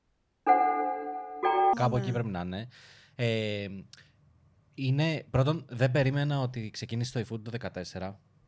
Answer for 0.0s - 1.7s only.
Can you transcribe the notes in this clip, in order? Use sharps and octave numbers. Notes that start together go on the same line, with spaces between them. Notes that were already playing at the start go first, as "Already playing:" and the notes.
D4 A4 C5 F#5
F#4 A4 D5 G5 A#5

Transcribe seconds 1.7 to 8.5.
Κάπου ναι. εκεί πρέπει να είναι. Ε, είναι, πρώτον, δεν περίμενα ότι ξεκίνησε το eFood το 14.